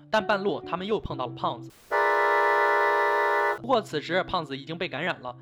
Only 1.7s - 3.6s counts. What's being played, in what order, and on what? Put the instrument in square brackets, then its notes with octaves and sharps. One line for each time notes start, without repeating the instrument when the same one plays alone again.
[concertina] F4 G#4 A#4 B4 D5 E5